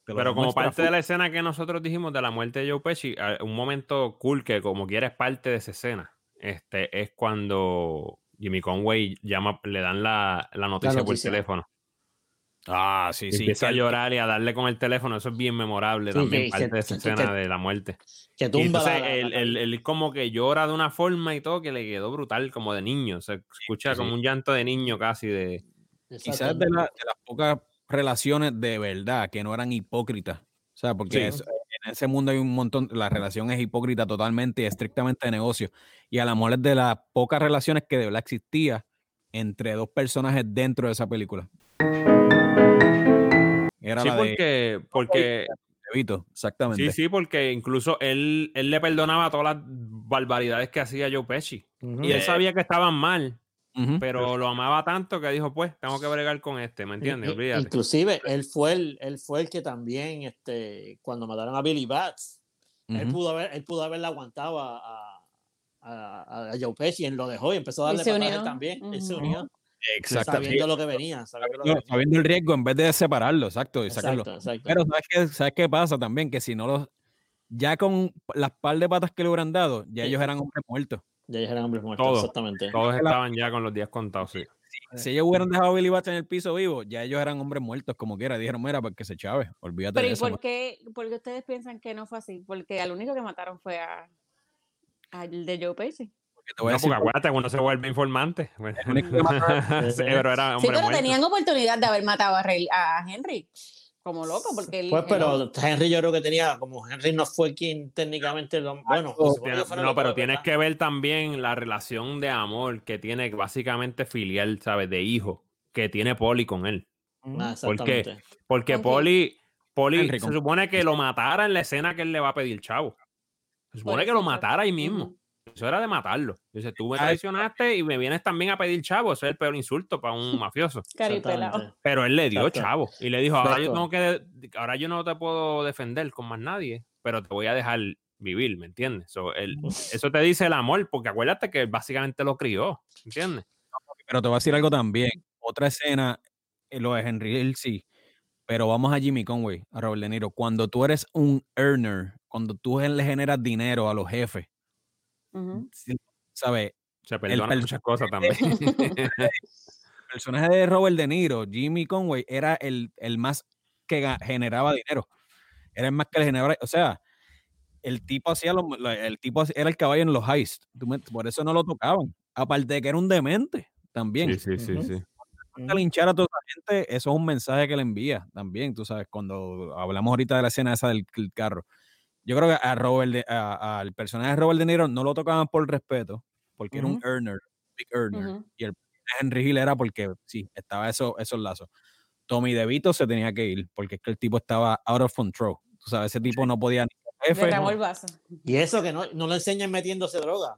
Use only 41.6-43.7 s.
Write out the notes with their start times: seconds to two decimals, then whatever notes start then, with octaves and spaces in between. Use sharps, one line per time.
41.80 D#3 A#6
42.06 G#3 B3 D#4
42.31 D#3 A6
42.57 G#3 B3 D#4
42.81 E3 A#6
43.06 A3 C4
43.31 E3 B6